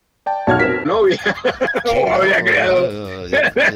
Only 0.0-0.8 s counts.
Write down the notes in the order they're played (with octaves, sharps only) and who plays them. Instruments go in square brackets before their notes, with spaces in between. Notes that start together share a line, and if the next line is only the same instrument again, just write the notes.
[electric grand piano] D5 G5 A5
[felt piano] B1 F#4 G#6 [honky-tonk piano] C#5 F6 [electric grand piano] A5
[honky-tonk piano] B2 C4 [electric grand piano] A#4 [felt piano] B6 E7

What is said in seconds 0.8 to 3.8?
novia. o habría no, creado. eh,